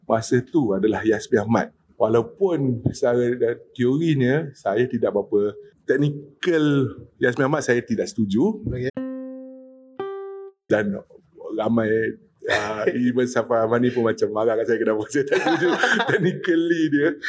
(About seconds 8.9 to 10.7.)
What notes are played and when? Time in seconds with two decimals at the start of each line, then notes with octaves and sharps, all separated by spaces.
8.97 C4
10.00 G4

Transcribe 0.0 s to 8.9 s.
masa tu adalah Yasmin Ahmad. Walaupun secara teorinya saya tidak berapa technical Yasmin Ahmad saya tidak setuju okay.